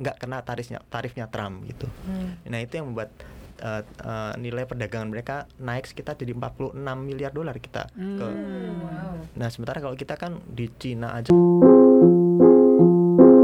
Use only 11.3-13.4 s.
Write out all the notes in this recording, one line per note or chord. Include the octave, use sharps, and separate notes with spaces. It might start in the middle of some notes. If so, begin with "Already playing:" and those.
Already playing: F3
C4 F4 G#4
F3
C4 F4 G#4
F3
C4 F4 G#4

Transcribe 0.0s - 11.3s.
nggak kena tarifnya tarifnya Trump gitu. Nah itu yang membuat eh, eh, nilai perdagangan mereka naik sekitar jadi 46 miliar dolar kita ke Hmm. Wow. Nah, sementara kalau kita kan di Cina aja